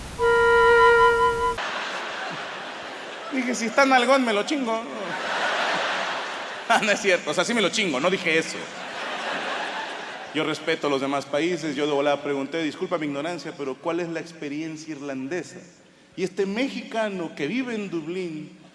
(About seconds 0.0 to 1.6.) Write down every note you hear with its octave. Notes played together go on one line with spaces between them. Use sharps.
A#4 B5